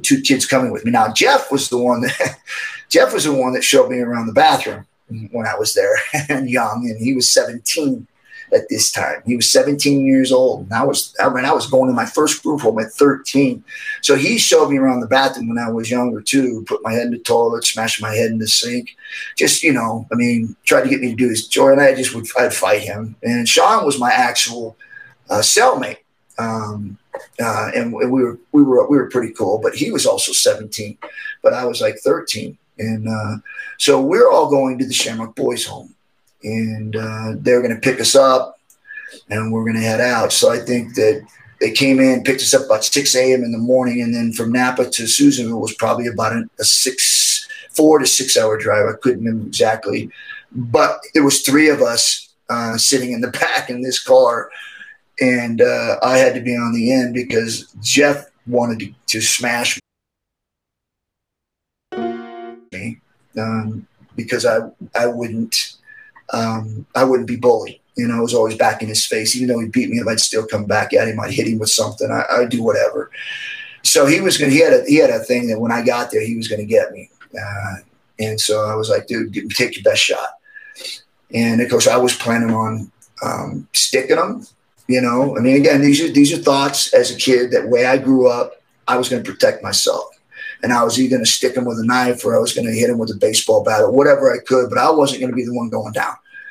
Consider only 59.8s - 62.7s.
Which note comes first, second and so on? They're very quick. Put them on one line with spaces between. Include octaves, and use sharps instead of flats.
F#4 A#3 F4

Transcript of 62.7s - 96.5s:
me um, because I I wouldn't um, I wouldn't be bullied. You know, I was always back in his face. Even though he beat me I'd still come back at him. I'd hit him with something. I, I'd do whatever. So he was gonna. He had a he had a thing that when I got there, he was to get me. Uh, and so I was like, dude, take your best shot. And of course, I was planning on um, sticking him. You know, I mean, again, these are these are thoughts as a kid. That way I grew up, I was going to protect myself, and I was either going to stick him with a knife or I was going to hit him with a baseball bat or whatever I could. But I wasn't going to be the one going down.